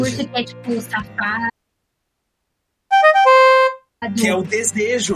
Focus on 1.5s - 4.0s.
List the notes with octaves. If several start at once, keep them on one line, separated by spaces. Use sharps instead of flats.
G5
D#5
G5
C5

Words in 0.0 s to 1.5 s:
É o verdade. urso que é tipo safado.